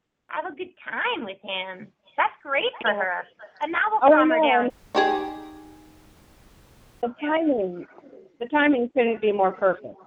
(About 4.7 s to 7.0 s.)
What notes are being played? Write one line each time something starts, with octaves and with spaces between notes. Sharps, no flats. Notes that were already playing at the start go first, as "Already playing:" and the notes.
D#4 G4 G#4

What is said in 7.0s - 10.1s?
and the timing, the timing couldn't be more perfect.